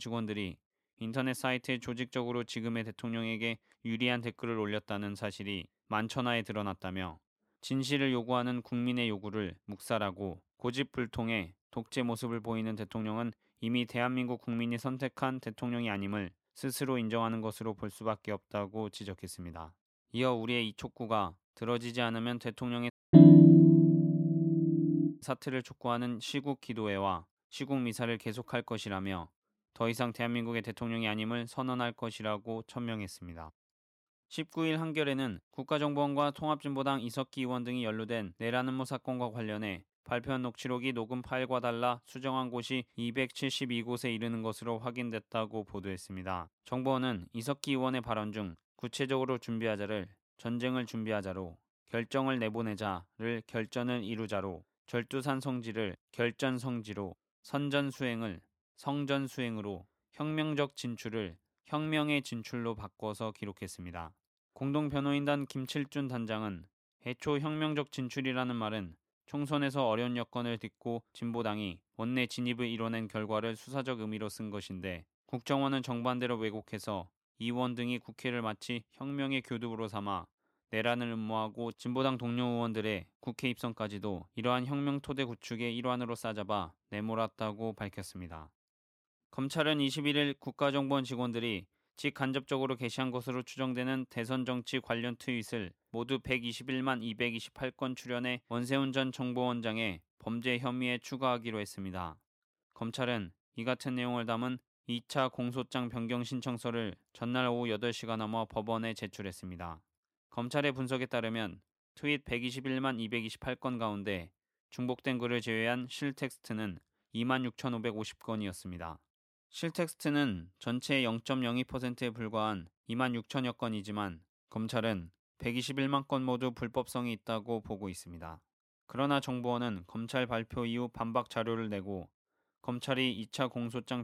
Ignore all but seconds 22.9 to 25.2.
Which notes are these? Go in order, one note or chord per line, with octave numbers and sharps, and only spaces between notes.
D#3 F3 C4 D4 E4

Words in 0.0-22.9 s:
직원들이 인터넷 사이트에 조직적으로 지금의 대통령에게 유리한 댓글을 올렸다는 사실이 만천하에 드러났다며 진실을 요구하는 국민의 요구를 묵살하고 고집불통의 독재 모습을 보이는 대통령은 이미 대한민국 국민이 선택한 대통령이 아님을 스스로 인정하는 것으로 볼 수밖에 없다고 지적했습니다. 이어 우리의 이 촉구가 들어지지 않으면 대통령의